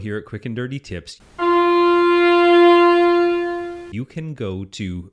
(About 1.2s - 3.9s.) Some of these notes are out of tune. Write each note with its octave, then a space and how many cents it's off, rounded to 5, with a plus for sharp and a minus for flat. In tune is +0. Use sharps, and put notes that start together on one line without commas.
F4 -10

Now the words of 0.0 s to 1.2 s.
here at Quick and Dirty Tips,